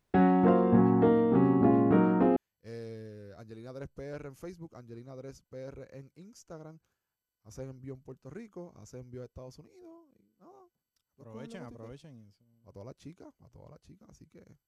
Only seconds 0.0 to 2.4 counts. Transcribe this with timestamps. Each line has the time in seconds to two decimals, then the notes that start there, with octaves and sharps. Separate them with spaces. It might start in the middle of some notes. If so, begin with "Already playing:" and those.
0.14 F#3 C#4 F#4
0.43 F#3 A#3 F4 C5 F5
0.72 A#2 F#3 C#4
1.02 A#3 D#4 A#4
1.31 C3 F#3 C#4
1.61 A#2 G#3 C#4 F4
1.91 F#3 A#3 D#4 A#4
2.20 C4 F4 G#4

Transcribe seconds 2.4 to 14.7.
Eh, Angelina Dres PR en Facebook, Angelina Dres PR en Instagram. Hace envío en Puerto Rico, hace envío a Estados Unidos y nada. Aprovechen, aprovechen eso. A todas las chicas, a todas las chicas, así que